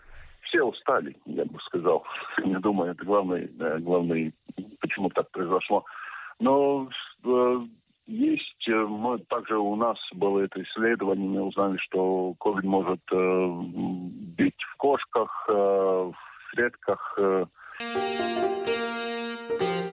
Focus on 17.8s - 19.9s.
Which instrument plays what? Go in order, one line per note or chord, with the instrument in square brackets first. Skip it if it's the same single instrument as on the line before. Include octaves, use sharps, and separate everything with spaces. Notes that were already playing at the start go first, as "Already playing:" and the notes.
Already playing: [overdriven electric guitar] A#3
[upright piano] G4
F4
F4
G4
[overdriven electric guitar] A#3 [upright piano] A#4
[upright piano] A#4
[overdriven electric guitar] F3 [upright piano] G4